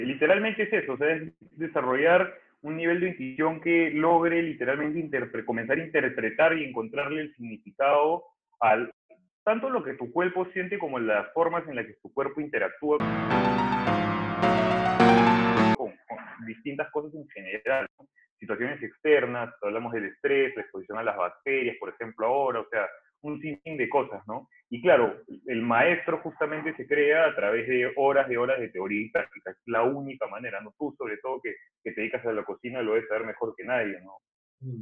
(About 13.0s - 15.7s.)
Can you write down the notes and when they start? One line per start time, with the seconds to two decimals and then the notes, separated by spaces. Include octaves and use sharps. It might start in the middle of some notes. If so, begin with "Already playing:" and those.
Already playing: B1 A2 E3 A3
13.30 C#2 B2 G3 B3 A5
13.45 A5
13.58 A#5
13.72 A5
13.87 A1 G#2 F3 F5
14.42 B1 A2 F#3 F5
14.57 E5
14.71 F5
14.86 F#5
15.00 C2 A#2 F#3 A#3 F#5
15.09 G5
15.18 G#5
15.27 A5
15.57 A2 F#3 A3